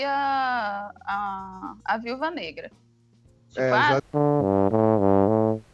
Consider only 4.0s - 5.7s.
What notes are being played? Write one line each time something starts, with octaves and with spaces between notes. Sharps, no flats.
D3
G2
A2
G2
A2